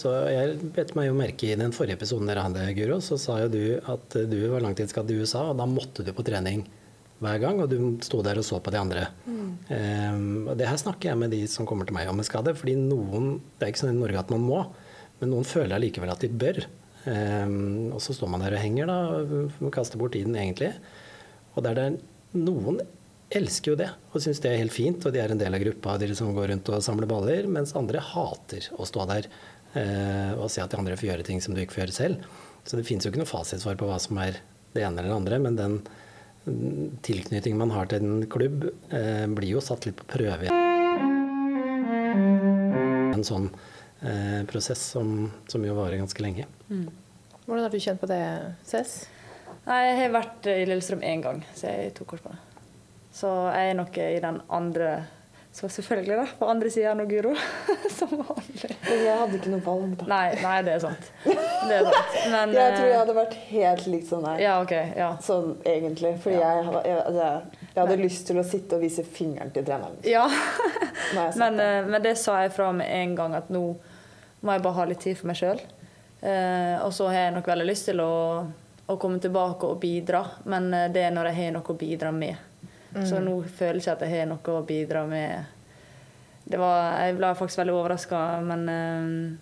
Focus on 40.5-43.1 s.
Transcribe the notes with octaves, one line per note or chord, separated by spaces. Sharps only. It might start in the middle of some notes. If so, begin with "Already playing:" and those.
Already playing: F4
C#4
C#4
C4
A#3
G3
G3
C3